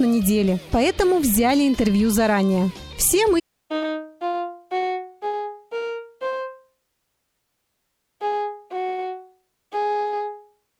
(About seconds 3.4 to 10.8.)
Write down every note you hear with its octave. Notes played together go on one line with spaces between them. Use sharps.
D#4
F4
F#4
G#4
A#4
C5
G#4
F#4
G#4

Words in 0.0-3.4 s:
неделе. Поэтому взяли интервью заранее. Все мы